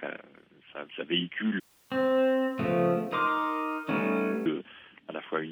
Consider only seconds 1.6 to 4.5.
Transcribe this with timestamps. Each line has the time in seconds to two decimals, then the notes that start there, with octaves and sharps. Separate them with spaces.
1.92 C4
2.59 C#3 F3 A3 B3
3.12 D#4 A#4 C6 D6
3.88 G3 A3 B3 C#4 D#4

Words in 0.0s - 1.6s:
euh, ça, ça véhicule